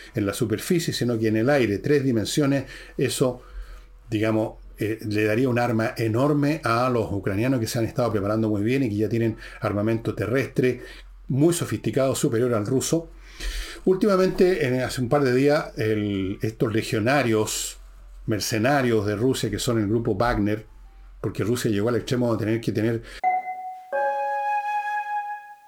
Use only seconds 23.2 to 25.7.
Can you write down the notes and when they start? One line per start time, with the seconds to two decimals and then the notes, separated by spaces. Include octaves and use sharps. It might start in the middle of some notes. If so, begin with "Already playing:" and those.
23.24 F#5
23.93 C#5 G#5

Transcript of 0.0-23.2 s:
la superficie, sino que en el aire, tres dimensiones, eso, digamos, eh, le daría un arma enorme a los ucranianos que se han estado preparando muy bien y que ya tienen armamento terrestre muy sofisticado, superior al ruso. Últimamente, en, hace un par de días, estos legionarios mercenarios de Rusia que son el grupo Wagner, porque Rusia llegó al extremo de tener que tener,